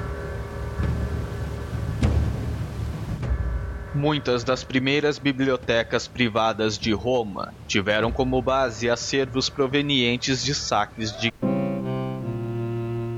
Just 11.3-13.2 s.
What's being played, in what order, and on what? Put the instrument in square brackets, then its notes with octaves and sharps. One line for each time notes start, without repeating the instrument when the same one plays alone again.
[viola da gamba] C#3 [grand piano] E3 G3 C4
[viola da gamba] C3
A#2